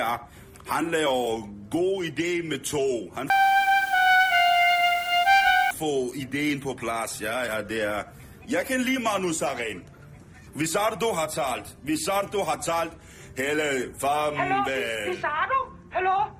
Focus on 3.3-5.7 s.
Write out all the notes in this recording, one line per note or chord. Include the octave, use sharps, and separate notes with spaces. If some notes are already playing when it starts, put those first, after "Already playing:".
Already playing: G5
F#5
F5
F5
G5
F#5